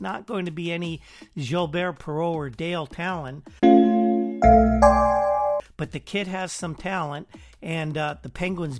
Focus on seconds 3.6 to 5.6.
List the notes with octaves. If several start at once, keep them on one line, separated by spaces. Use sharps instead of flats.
A3 C#4 F4
B1 A3 E5 F5
D5 G5 G#5 C6 D6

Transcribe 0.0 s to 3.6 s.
not going to be any Gilbert Perreault or Dale Tallon,